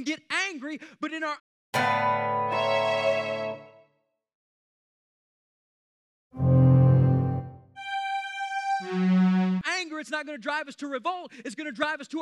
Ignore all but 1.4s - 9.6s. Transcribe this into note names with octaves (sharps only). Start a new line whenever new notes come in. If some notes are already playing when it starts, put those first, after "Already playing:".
A2 D3 B3 B4 F5 B5
C#5 E5 A#5 C6
F1 G2 C3 E3 C4
G5
F#3